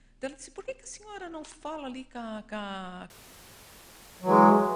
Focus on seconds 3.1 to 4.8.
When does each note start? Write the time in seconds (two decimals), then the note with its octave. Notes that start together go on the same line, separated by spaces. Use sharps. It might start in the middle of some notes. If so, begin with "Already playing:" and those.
4.22 F#3
4.25 E3
4.28 G#3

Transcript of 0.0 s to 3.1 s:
Daí ela disse: por que, que a senhora não fala ali com a, com a,